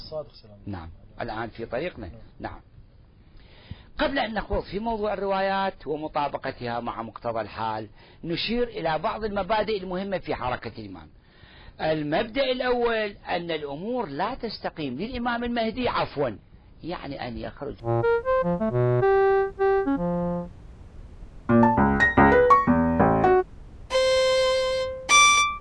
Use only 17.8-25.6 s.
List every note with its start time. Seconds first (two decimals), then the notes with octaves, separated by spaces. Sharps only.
17.82 A#2
18.03 A#4
18.25 C5
18.44 F3
18.60 A3
18.71 B2
19.02 G4
19.60 G4
19.86 C#4
19.98 F3
21.49 A#2
21.63 A5
21.77 C#2
22.00 A#6
22.17 C#2
22.32 B4
22.50 C#6
22.67 E2
23.00 A1
23.24 F#4
23.91 C5
25.09 D6